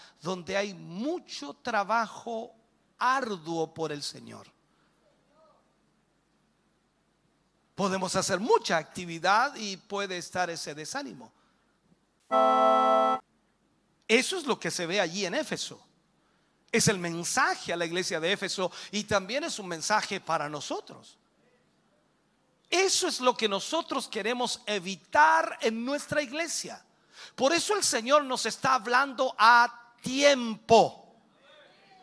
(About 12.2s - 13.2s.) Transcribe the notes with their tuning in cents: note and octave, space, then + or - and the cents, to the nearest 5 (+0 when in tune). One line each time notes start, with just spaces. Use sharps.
A3 -10 C4 -30 E5 +0